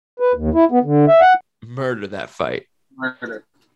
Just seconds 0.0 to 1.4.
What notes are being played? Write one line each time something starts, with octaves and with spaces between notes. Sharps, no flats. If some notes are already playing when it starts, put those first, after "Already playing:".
B4
D#2
E4
B3
D3
E5
F#5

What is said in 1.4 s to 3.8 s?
murder that fight. Murder.